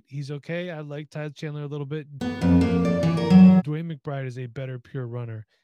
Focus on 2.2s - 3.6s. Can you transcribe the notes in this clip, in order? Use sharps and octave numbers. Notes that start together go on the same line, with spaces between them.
B3
F2
A#3
D5
E3
A#4
F#3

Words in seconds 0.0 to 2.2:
He's okay. I like Ty Chandler a little bit.